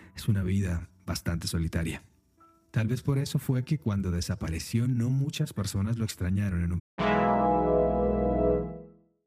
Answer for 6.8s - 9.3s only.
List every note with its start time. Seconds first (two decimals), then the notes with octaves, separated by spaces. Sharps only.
6.98 B1 E3 G#3 A#3 E5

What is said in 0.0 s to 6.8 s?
es una vida bastante solitaria. Tal vez por eso fue que cuando desapareció no muchas personas lo extrañaron en un